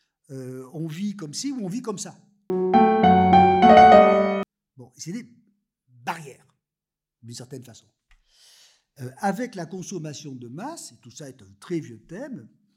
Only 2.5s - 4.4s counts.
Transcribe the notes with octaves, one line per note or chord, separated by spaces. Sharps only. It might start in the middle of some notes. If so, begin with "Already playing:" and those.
Already playing: F#3
A3 G5
F#2 F#5
F#3 G5
A3 F#5
D#5
F#5
G3 D#5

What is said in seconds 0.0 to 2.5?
Euh, on vit comme ci ou on vit comme ça.